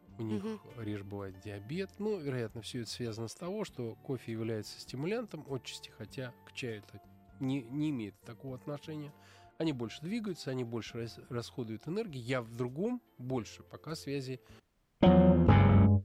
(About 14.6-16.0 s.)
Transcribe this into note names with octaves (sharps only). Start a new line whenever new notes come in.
E2 F3 F#3
F#1 C#2 G2 C#3 G#3